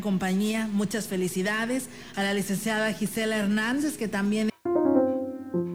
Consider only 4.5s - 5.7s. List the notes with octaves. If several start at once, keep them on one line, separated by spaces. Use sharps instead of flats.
F4
D#4
C#4
C4
F3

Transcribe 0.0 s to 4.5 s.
compañía, muchas felicidades a la licenciada Gisela Hernández, que también